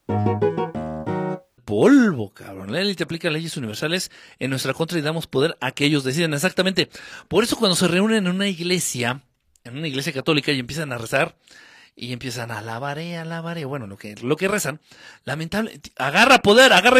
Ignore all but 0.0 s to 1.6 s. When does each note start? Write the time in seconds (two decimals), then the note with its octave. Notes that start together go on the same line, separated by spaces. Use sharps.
0.09 G#2 F#4 A#4
0.26 F#4 A#4
0.41 E3 G#4 B4
0.57 F#4 A#4
0.75 D#2
1.06 D#3 F#3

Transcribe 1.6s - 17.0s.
polvo, cabrón. La élite aplica leyes universales en nuestra contra y damos poder a que ellos deciden. Exactamente. Por eso cuando se reúnen en una iglesia, en una iglesia católica y empiezan a rezar, y empiezan a alabaré, alabaré, bueno, lo que, lo que rezan, lamentable, agarra poder, agarra